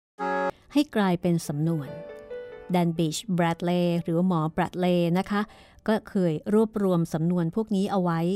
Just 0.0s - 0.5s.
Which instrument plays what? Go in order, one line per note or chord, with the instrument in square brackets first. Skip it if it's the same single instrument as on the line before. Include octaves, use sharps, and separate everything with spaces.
[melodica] F#3 C#4 G#4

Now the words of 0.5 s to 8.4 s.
ให้กลายเป็นสำนวนแดนบิชแบรดเลย์หรือหมอแบรดเลย์นะคะก็เคยรวบรวมสำนวนพวกนี้เอาไว้